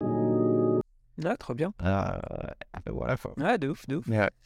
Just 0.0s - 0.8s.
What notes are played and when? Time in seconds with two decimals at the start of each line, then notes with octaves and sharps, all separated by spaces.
0.01 A#2 D3 F#3 G3 D#4 G#4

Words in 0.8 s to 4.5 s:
Ah, trop bien. euh, voilà. quoi. Ouais, de ouf, de ouf. Mais ouais.